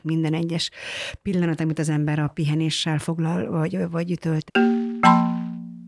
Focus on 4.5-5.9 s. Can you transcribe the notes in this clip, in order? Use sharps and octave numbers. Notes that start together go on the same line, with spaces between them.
A#3 G4
F3 A#3 A5 B5 C6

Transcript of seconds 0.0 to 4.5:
minden egyes pillanat, amit az ember a pihenéssel foglal, vagy, vagy tölt